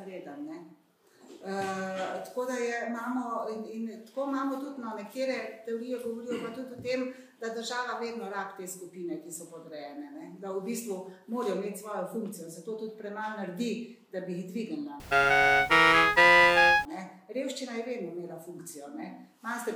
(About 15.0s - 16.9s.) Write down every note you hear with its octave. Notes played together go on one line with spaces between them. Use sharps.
C#3 F5
F#5
E3 A#4
G#4
F3 B5
G#5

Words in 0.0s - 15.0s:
vreden. Ne? Uh, tako da je, imamo, in, in tako imamo tudi no, nekatere teorije, govorijo pa tudi o tem, da država vedno rab te skupine, ki so podrejene, ne? da v bistvu morajo imeti svojo funkcijo, zato tudi premalo naredi, da bi jih dvignila.